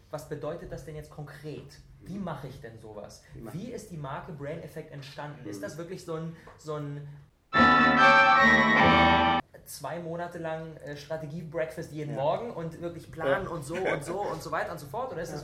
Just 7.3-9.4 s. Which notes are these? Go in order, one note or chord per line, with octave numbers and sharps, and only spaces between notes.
D#2 B3 C#4 E6 A6
C#5 G5 A5 D6 E6 G6
D#2 A3 B5 C#6 A#6
E2 G3 A4